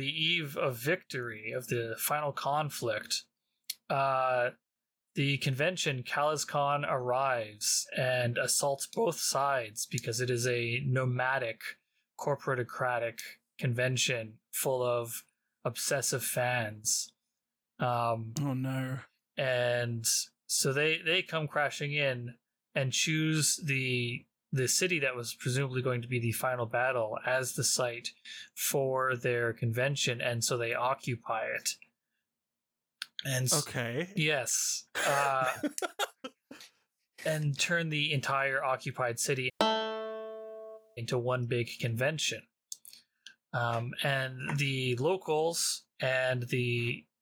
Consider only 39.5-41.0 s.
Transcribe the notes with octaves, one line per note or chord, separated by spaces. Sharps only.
A3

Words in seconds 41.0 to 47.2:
into one big convention um, and the locals and the